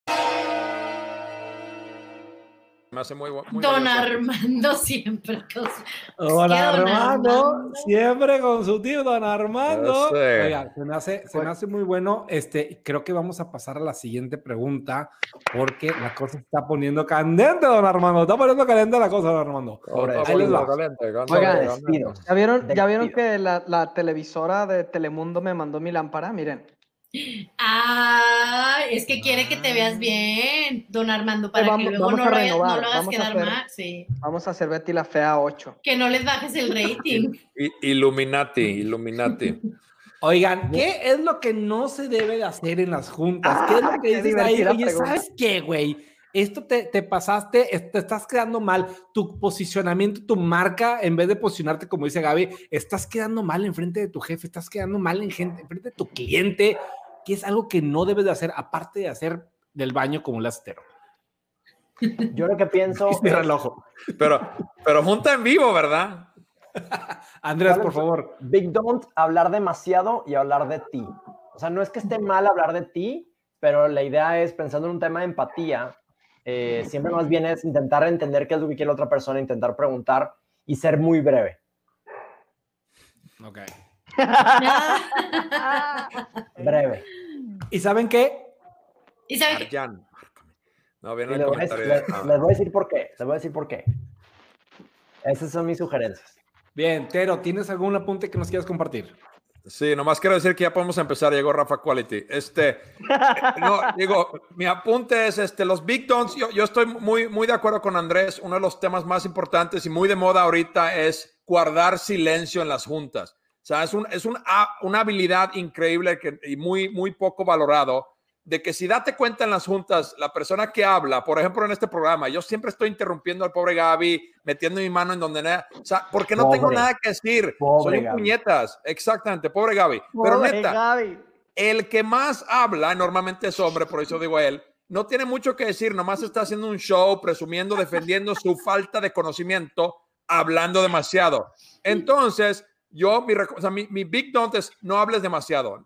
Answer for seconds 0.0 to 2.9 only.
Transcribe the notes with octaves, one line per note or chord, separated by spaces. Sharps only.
A2 B3 D#4